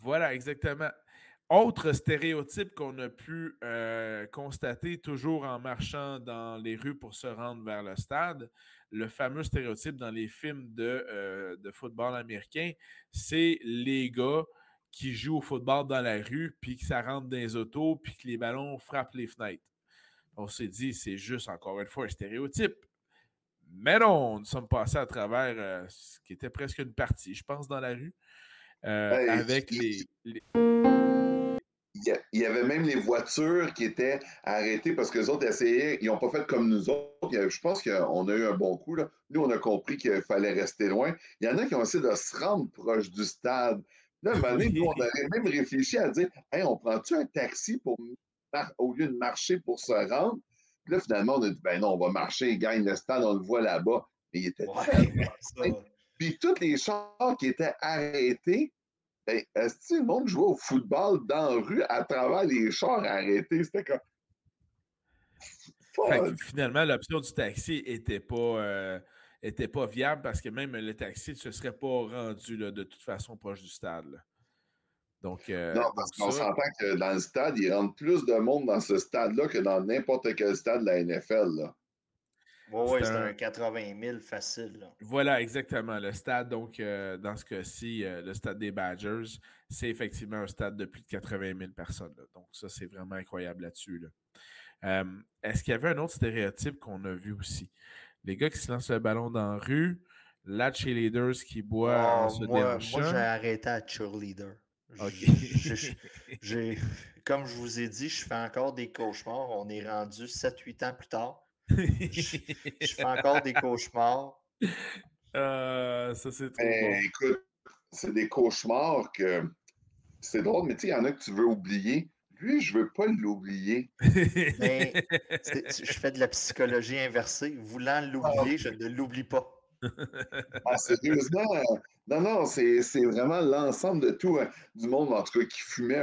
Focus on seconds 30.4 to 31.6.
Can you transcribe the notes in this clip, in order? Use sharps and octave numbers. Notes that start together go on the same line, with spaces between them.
A#3
C4